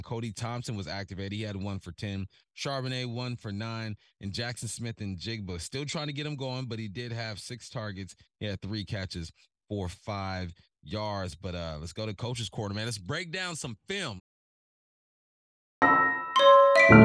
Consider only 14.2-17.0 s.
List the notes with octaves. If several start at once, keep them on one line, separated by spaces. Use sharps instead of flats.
B5 E6 A#6
C#5 C6
E5 B6 D7
D#1 A3 F6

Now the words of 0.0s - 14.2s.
Cody Thompson was activated. He had one for 10. Charbonnet, one for nine. And Jackson Smith-Njigba still trying to get him going, but he did have six targets. He had three catches for five yards. But uh, let's go to coach's corner, man. Let's break down some film.